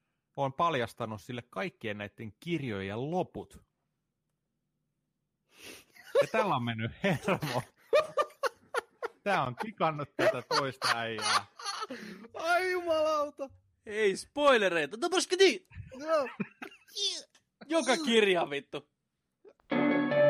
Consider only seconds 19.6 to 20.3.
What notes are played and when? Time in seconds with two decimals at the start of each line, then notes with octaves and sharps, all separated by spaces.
19.72 D3 F#3 B3 D4 C#5
19.91 C#5
20.11 C#3 D5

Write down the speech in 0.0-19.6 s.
on paljastanut sille kaikkien näiden kirjojen loput. Ja tällä on mennyt hermo. Tämä on tikannut tätä toista äijää. Ai jumalauta. Ei spoilereita, tuosko niin? No. Joka kirja vittu.